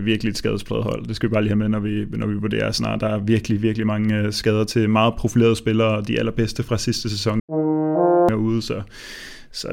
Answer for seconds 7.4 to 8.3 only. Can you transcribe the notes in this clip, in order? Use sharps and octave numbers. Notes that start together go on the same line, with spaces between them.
D#3
F3